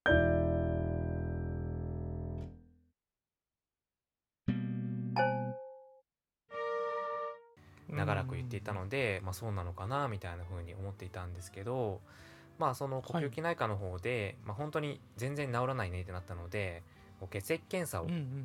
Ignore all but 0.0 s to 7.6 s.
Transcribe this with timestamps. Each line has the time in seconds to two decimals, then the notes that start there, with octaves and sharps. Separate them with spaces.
0.06 E1 E4 D5 G6
4.48 B2 G3 A#3
5.16 C5 G#5 A5
6.53 A#4 D5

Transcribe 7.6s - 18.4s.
長らく言っていたので、まあそうなのかなみたいな風に思っていたんですけどまあその呼吸器内科の方で、まあ本当に全然治らないねってなったので血液検査を